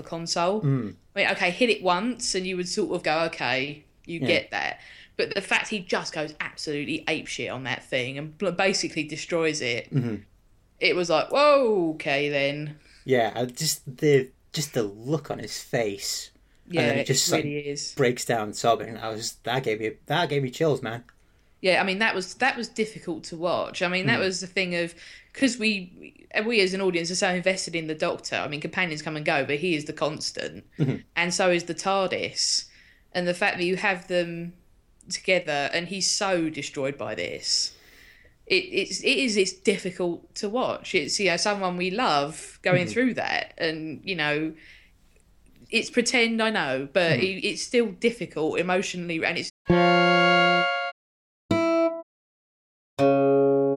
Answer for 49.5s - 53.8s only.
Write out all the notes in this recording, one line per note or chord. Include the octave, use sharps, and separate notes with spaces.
F3 C#5 F5
E4
C#3